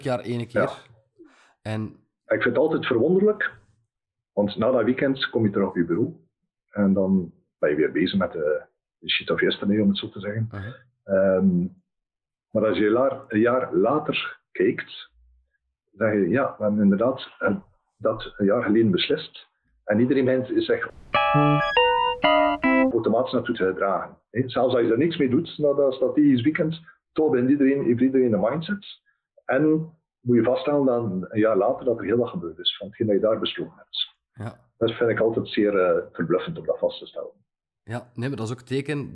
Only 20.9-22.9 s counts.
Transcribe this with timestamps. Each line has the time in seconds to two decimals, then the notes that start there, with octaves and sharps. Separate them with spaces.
21.15 D5 E5 G#5
21.34 D3
21.60 G#6
21.77 B4 A#5
22.24 D4 D#5 F5 B5
22.64 C4 E4